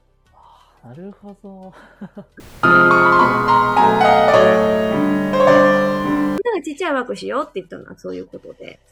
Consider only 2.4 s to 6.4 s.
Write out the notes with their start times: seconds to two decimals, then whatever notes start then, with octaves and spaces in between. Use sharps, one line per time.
2.63 C3 F3 G#3 D#6 F6
2.91 C#6 D#6
3.05 B5
3.12 C6
3.19 B2 G#3 B5 C#6
3.48 A#5 C6
3.76 B2 F#3 A3 G#5 A#5
4.01 F#5
4.04 D#5 F5
4.28 D5
4.33 A2 F#3 A3 C#5 D#5
4.91 D3 G3
5.33 C5
5.40 C#5
5.47 D3 G3 C5 D5
6.04 D3 G3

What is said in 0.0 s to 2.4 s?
ー、なるほど。だか